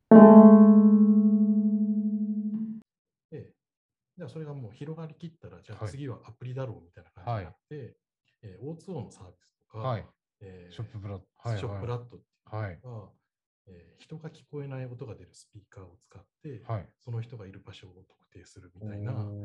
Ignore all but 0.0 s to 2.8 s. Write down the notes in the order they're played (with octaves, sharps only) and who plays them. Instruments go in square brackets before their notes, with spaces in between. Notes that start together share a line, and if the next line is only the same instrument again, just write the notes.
[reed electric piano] G#3 A3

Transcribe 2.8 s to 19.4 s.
て、で、じゃあそれがもう広がりきったら、じゃあはい次はアプリだろうみたいな感じになって、えー O2O のサービスとか、はい。えーショップブラッド。はい。ショップラッットっていうはい。のが、えー人が聞こえない音が出るスピーカーを使って、はい。その人がいる場所を特定するみたいな